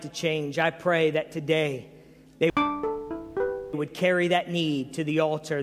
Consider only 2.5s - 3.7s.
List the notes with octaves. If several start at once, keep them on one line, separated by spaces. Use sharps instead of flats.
D4 D6
A4
E4
G4 B4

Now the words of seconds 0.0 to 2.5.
to change. I pray that today they